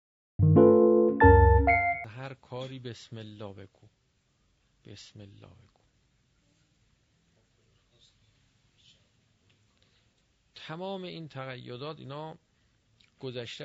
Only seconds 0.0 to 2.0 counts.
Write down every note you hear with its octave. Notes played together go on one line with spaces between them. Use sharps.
G2 D#3
A3 C#4 F4 A4 B4
C#2 F#2 C#4 A#4 A5 A6
F5 C7 C#7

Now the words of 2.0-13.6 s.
هر کاری بسم الله بگو بسم الله بگو تمام این تقیدات اینا گذشته